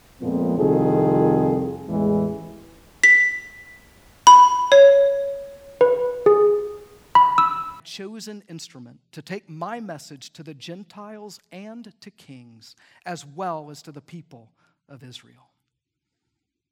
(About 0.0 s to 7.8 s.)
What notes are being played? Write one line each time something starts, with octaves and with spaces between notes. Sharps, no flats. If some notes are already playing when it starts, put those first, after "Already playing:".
F2 A#2 F3 G#3 B3 C4
C2 F2 D#3 F4 G#4 A4
A1 E2 E3 G#3
B6
B5
C#5
B4
G#4
B5
E6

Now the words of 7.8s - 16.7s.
chosen instrument to take my message to the Gentiles and to kings, as well as to the people of Israel.